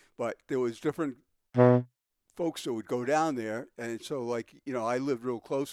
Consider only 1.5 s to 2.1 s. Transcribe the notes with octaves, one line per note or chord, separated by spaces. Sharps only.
B2